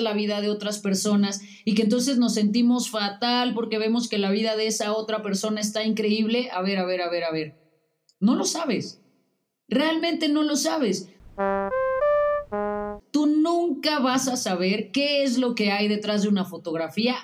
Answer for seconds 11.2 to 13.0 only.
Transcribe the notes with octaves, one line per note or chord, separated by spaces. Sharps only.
G3
C5
D5
G#3